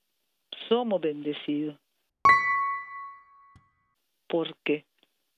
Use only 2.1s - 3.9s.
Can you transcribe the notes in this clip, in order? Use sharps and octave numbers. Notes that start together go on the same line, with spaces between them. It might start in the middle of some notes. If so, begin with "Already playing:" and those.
C#6 B6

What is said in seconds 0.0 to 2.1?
somos bendecidos